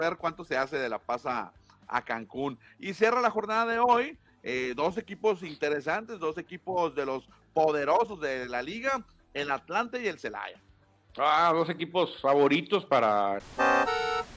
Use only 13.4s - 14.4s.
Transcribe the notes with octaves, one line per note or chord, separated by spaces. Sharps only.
B3 C#4 G4 C5 D#5 A5
A4 A#4 F#5 A#5 E6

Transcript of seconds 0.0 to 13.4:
ver cuánto se hace de La Paz a, Cancún. Y cierra la jornada de hoy. Eh, dos equipos interesantes, dos equipos de los poderosos de la liga, el Atlante y el Celaya. Ah, dos equipos favoritos para